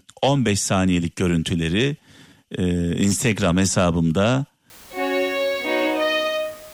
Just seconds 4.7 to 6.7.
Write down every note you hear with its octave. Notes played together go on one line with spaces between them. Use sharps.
C#4 F#4 C#5
B3 D#4 F#4
D#5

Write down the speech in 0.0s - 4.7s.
15 saniyelik görüntüleri e, Instagram hesabımda